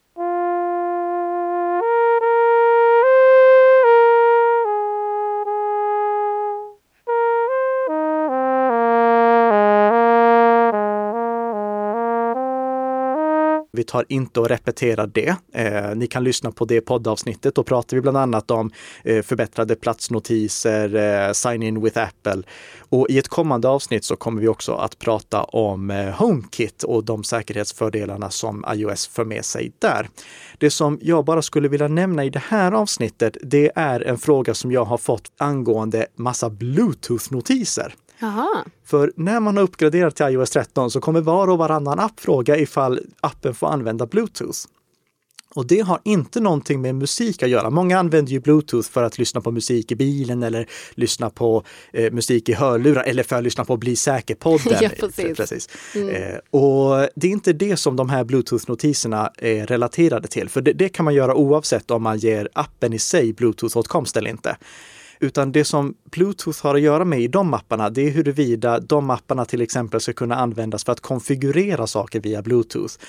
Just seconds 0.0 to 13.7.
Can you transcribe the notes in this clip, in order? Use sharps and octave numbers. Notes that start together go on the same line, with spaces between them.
F4
A#4
A#4
C5
A#4
G#4
G#4
A#4
C5
D#4
C4
A#3
G#3
A#3
G#3
A#3
G#3
A#3
C4
D#4